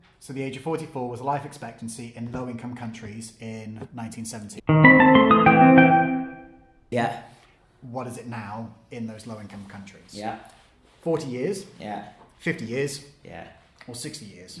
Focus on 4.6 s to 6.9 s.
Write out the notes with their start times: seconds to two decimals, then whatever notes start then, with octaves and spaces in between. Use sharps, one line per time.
4.69 D#3
4.84 C4 B5
5.00 C4 A5
5.15 A3 C6
5.31 E3 D#6
5.46 E3 G5
5.61 C4
5.77 E3 G5